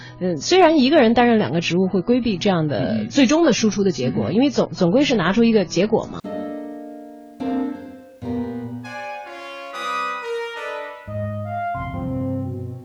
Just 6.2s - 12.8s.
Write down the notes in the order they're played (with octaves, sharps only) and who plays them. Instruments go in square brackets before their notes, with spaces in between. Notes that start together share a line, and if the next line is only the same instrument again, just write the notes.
[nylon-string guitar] A#3 D4 A4 D#5
A#3 C4 D4 A4 A#4 C5
C5
A#2 B3 G4 A#4
[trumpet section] G4 C5 D5 F#5 G#5
C#4 F4
G3 C4 B4 D6 D#6
A#4
D4 A4 B4 D5 D#5 A5
[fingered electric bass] G#2 [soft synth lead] D#5
[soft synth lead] F5
[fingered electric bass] A#1 F2 C3 [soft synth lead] C6
[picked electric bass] G2 C3 [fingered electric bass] F3 [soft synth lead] C4
[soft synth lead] B2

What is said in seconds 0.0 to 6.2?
嗯，虽然一个人担任两个职务会规避这样的最终的输出的结果，因为总总归是拿出一个结果嘛。